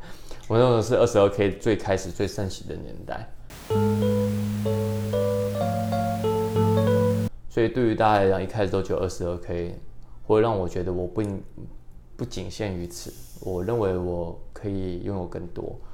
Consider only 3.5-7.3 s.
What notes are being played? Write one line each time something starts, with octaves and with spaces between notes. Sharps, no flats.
G#2 G#3 A4
B4
G#2 G#3 A4 C#5
B4 D5
D5
G#2 F3 A3 C#5 F5
C#5 F5
A4
G#2 F3 A3 A4
C#5
B4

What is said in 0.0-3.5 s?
我那时候是二十二 K 最开始最盛行的年代，